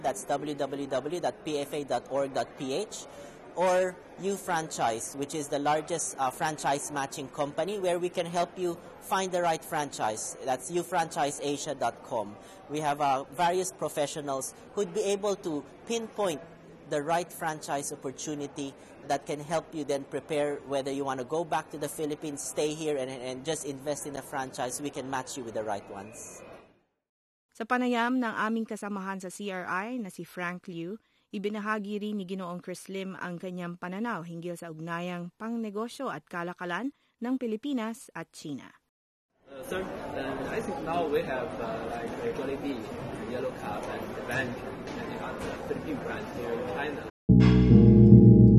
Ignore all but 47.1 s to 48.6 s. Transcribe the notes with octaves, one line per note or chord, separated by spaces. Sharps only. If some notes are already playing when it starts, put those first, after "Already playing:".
B1
A#2 G#3
B1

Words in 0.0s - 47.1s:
That's www.pfa.org.ph or UFranchise, which is the largest uh, franchise matching company where we can help you find the right franchise. That's ufranchiseasia.com. We have uh, various professionals who'd be able to pinpoint the right franchise opportunity that can help you then prepare whether you want to go back to the Philippines, stay here, and, and just invest in a franchise. We can match you with the right ones. Sa panayam ng aming kasamahan sa CRI na si Frank Liu, ibinahagi rin ni Ginoong Chris Lim ang kanyang pananaw hinggil sa ugnayang pangnegosyo at kalakalan ng Pilipinas at China. Uh, sir, uh, I think now we have uh, like uh, Jollibee, Yellow Cab, and the Bank, and the other Philippine brands here in China.